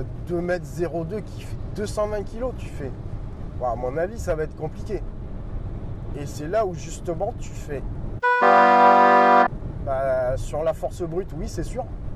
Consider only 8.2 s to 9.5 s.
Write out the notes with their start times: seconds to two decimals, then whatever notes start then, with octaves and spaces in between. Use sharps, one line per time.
8.23 B4
8.42 G3 B3 F4 G4